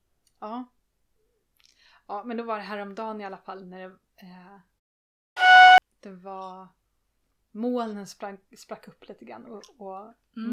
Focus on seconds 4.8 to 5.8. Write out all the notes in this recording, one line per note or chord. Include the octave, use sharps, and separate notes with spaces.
F#5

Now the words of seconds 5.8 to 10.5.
det var molnen sprack, sprack upp lite grann och, och Mm.